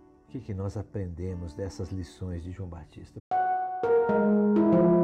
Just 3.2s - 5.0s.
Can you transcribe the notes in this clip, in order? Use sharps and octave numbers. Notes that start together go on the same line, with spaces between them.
F#5
A#4
G#3
E4
F3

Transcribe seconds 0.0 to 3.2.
o que, que nós aprendemos dessas lições de João Batista?